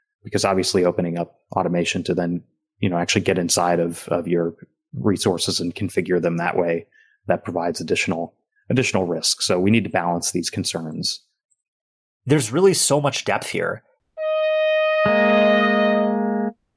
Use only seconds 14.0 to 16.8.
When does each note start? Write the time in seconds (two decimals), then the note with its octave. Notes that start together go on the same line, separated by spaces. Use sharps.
14.20 D#5
15.06 G#3 A#3